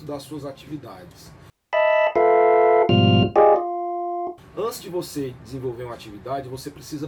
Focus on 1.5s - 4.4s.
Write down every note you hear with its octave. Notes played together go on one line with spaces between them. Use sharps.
D#5 E5 A5 B5
F4 A4 B4 E5 F5
G#2 B2 F3 G3 F4 F6
F4 G4 G#4 D5 D#5
F4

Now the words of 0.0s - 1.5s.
das suas atividades.